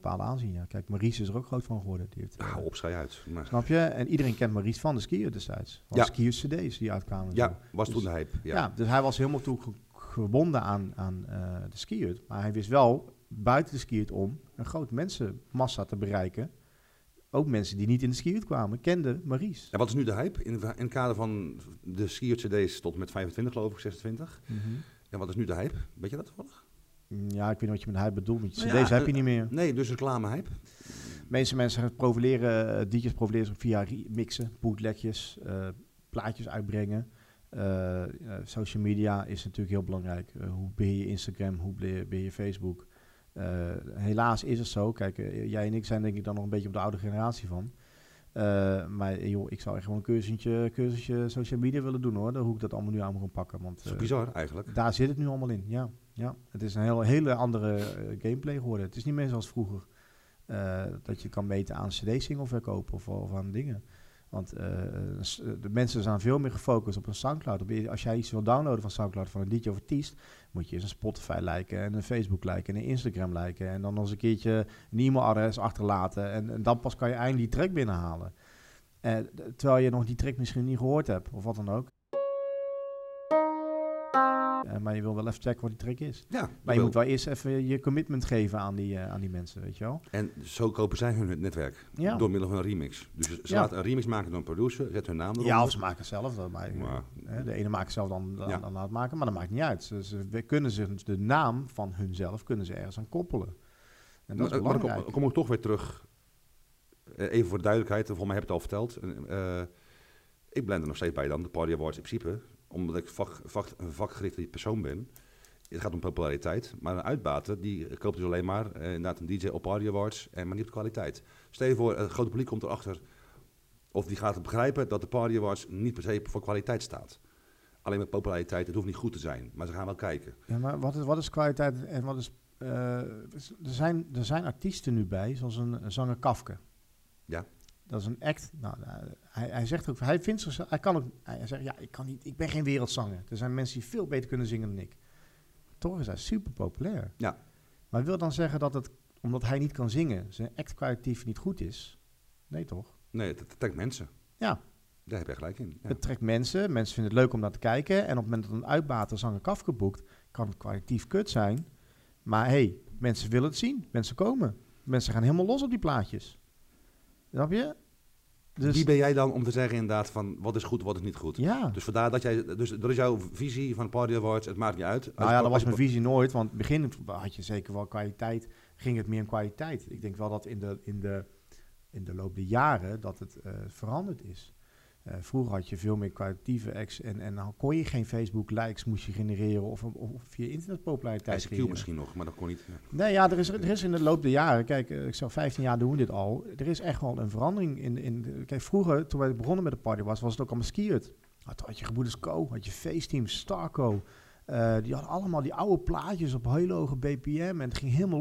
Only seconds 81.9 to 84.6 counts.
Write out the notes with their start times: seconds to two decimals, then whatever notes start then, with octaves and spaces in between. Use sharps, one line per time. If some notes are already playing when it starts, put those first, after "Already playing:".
82.13 C#5
83.31 D#4
84.14 C4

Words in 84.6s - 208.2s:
Eh, maar je wil wel even checken wat die track is. Ja, Maar je moet wel eerst even je commitment geven aan die, eh, aan die mensen, weet je wel. En zo kopen zij hun netwerk. Ja. Door middel van een remix. Dus ze Ja. laten een remix maken door een producer, zet hun naam eronder. Ja, of ze maken het zelf. Dat Maar- de ene maakt zelf dan, dan, dan laat maken, maar dat maakt niet uit. Ze, ze kunnen zich de naam van hunzelf kunnen ze ergens aan koppelen. En dat is Maar, maar dan belangrijk. kom, kom ik toch weer terug. Even voor de duidelijkheid, volgens mij heb ik het al verteld. Eh, ik ben er nog steeds bij dan, de Party Awards in principe. Omdat ik vak, vak, een vakgerichte persoon ben. Het gaat om populariteit. Maar een uitbater, die koopt dus alleen maar eh, inderdaad een DJ op Party Awards. En maar niet op kwaliteit. Stel je voor, het grote publiek komt erachter. Of die gaat begrijpen dat de Party Awards niet per se voor kwaliteit staat. Alleen met populariteit, het hoeft niet goed te zijn. Maar ze gaan wel kijken. Ja, maar wat is, wat is kwaliteit en wat is... eh, er, zijn, er zijn artiesten nu bij, zoals een, een zanger Kafke. Ja. Dat is een act. Nou, nou, hij, hij zegt ook, hij vindt zichzelf, hij kan ook, hij zegt, ja, ik kan niet, ik ben geen wereldzanger. Er zijn mensen die veel beter kunnen zingen dan ik. Toch is hij super populair. Ja. Maar wil dan zeggen dat het, omdat hij niet kan zingen, zijn act kwalitatief niet goed is? Nee, toch? Nee, het, het trekt mensen. Ja, Daar heb je gelijk in. Ja. het trekt mensen. Mensen vinden het leuk om naar te kijken. En op het moment dat een uitbater zanger Kafka boekt, kan het kwalitatief kut zijn. Maar hey, mensen willen het zien. Mensen komen. Mensen gaan helemaal los op die plaatjes. Snap je? Dus Wie ben jij dan om te zeggen inderdaad van wat is goed, wat is niet goed? ja. Dus vandaar dat jij, dus dat is jouw visie van Party Awards, het maakt niet uit. Als Nou ja, dat was mijn visie nooit. Want in het begin had je zeker wel kwaliteit. Ging het meer om kwaliteit. Ik denk wel dat in de, in de, in de loop der jaren dat het eh, veranderd is. Eh, vroeger had je veel meer kwalitatieve acts. En, en dan kon je geen Facebook likes moest je genereren. Of, of, via internet populariteit ICQ creëren. misschien nog, maar dat kon niet. ja. Nee, ja, er is, er is in de loop der jaren, kijk, eh, ik zou 15 jaar doen we dit al. Er is echt wel een verandering in. in kijk, vroeger, toen wij begonnen met de party, was, was het ook allemaal skiert. Had, had je Gebroeders Co, had je Feestteam, Starco. Eh, die hadden allemaal die oude plaatjes op hele hoge BPM en het ging helemaal